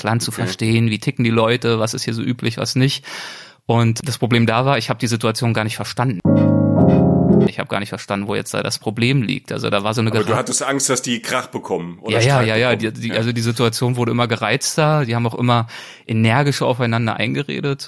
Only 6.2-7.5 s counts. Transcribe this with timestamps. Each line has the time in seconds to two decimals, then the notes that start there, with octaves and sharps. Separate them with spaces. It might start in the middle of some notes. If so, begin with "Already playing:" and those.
6.25 G#2 D#3 A#3 C#4
6.76 F2 C#3 G3 C4 D#4
7.29 C3 F3 G#3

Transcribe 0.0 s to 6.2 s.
Land zu verstehen, wie ticken die Leute, was ist hier so üblich, was nicht. Und das Problem da war, ich habe die Situation gar nicht verstanden.